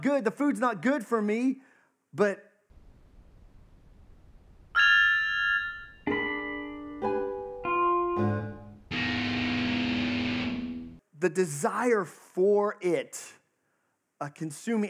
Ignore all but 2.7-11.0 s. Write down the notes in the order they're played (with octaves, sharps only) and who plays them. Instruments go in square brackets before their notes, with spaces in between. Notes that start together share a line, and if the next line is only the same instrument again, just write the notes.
[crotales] E6 F6 G#6 A6 F7
[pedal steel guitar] D4 B5 [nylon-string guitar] G#4 A#4
[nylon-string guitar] G4 B4 G#5
[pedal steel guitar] F4
[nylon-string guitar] G#2 D3
[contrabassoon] E2 [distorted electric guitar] G#2 A#3